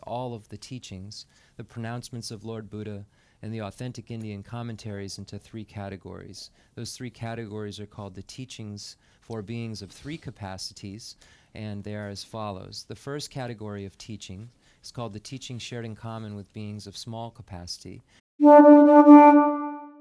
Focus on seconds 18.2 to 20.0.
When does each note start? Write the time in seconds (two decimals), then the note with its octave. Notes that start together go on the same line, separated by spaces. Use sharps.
18.41 D4
18.62 D4
18.84 D4
19.05 D4